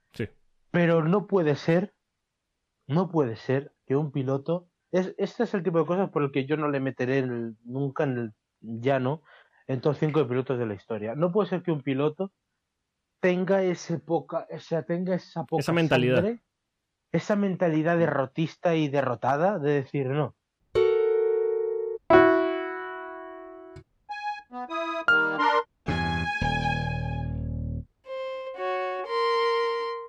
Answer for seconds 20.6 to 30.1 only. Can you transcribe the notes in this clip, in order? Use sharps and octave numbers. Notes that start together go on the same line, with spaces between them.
F#4 A4 A#4
E4 F#4
G#5
B3
E4 D#6
D#3 G3 A#3 F6
D4 A#4 C6
E2 G2 C3 G#5
D#1
C5
F#4 C#5
A#4 C6